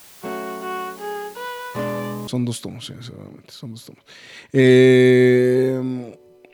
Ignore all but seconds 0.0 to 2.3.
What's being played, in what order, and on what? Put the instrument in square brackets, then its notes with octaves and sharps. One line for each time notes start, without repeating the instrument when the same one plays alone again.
[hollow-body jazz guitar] F#3 A3 C#4 [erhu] F#4
[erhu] F#4
G#4
B4
[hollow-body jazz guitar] B2 G#3 D4 [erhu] D5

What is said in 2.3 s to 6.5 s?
Son dos tomos, sí, seguramente. Son dos tomos. Eh,